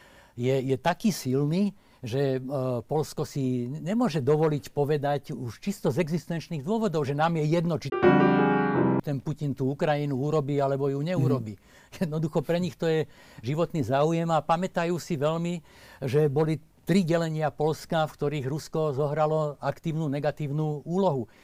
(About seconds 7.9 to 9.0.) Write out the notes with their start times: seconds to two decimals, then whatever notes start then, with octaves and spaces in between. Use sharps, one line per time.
7.92 G4
8.02 F2 D3 G3 F#4
8.20 G4
8.38 G#4
8.75 F2 C3 E3 G3